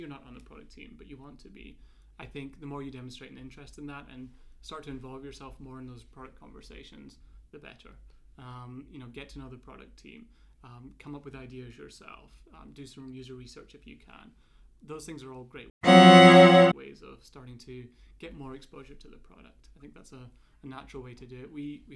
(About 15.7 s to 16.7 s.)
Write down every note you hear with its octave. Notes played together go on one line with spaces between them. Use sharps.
F3 F#3 C4 C#5 F#5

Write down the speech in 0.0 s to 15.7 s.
you're not on the product team, but you want to be, I think the more you demonstrate an interest in that and start to involve yourself more in those product conversations, the better. Um, you know, get to know the product team, um, come up with ideas yourself, um, do some user research if you can. Those things are all great